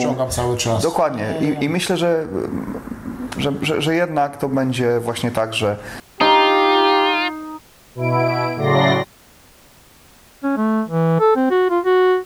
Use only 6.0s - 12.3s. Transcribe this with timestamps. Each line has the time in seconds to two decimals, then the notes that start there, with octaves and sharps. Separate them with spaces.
6.21 D#4 F4 G4
7.95 B2 E4 D7
8.56 A2 C#3 F#3 D5 C6 A#6
10.43 C#4
10.57 A3
10.88 E3
11.20 A4
11.36 C4
11.50 F#4
11.70 F4
11.85 F#4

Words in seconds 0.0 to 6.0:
ściągam cały czas. Dokładnie. I, I myślę, że, że, że, że jednak to będzie właśnie tak, że